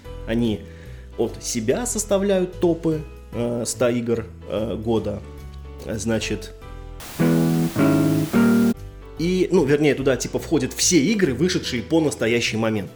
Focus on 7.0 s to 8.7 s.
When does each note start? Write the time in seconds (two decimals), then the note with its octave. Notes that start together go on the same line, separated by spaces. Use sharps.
7.20 E3 G#3 B3
7.76 G#2 D#3 G#3 C#4 E4
8.33 A#2 G3 A#3